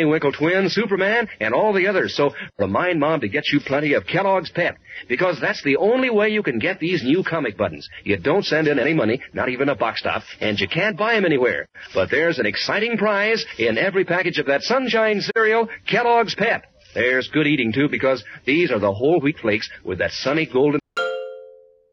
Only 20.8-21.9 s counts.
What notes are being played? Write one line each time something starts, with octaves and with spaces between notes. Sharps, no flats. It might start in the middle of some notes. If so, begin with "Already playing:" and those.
A4 C5 F5 F6